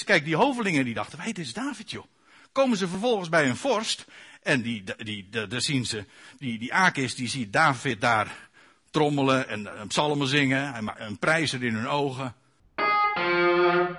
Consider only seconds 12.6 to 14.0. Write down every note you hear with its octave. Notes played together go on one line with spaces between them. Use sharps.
G#4
F3